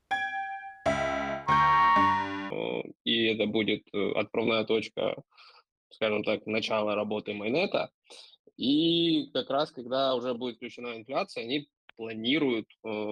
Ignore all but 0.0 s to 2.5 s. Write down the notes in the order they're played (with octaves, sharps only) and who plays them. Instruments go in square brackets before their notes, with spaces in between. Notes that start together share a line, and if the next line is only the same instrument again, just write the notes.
[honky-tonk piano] G5 G#6
C#2 E5
[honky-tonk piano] D2 G6 [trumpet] A#5 [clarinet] C#6
[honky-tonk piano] G2